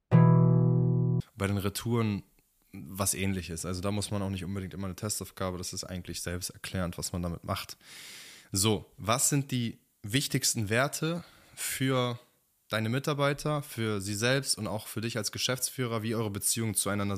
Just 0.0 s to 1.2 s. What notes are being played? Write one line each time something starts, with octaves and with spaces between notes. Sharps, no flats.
B2 E3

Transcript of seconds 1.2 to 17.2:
Bei den Retouren was ähnliches. Also da muss man auch nicht unbedingt immer eine Testaufgabe, das ist eigentlich selbsterklärend, was man damit macht. So, was sind die wichtigsten Werte für deine Mitarbeiter, für sie selbst und auch für dich als Geschäftsführer, wie eure Beziehung zueinander